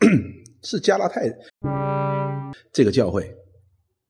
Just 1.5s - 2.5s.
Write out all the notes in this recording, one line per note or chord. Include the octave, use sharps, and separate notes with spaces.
C#3 G3